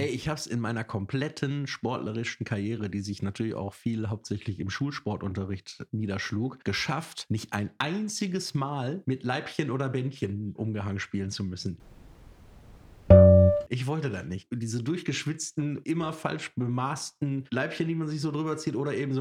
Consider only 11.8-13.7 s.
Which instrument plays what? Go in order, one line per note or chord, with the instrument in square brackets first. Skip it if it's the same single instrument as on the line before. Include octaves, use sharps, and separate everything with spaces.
[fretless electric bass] F#2 [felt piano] D5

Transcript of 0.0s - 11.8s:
Ey, ich hab's in meiner kompletten sportlerischen Karriere, die sich natürlich auch viel hauptsächlich im Schulsportunterricht niederschlug, geschafft, nicht ein einziges Mal mit Leibchen oder Bändchen Umgehang spielen zu müssen.